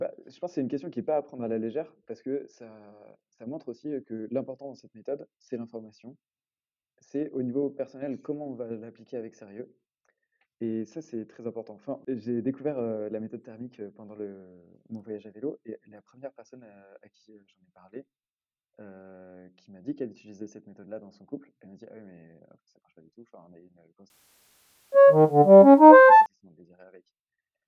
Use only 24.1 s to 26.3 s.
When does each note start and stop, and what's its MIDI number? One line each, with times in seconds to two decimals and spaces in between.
24.95 25.09 73
25.10 25.24 51
25.30 25.41 50
25.45 25.61 55
25.63 25.74 61
25.80 25.91 63
25.92 26.09 72
26.10 26.20 81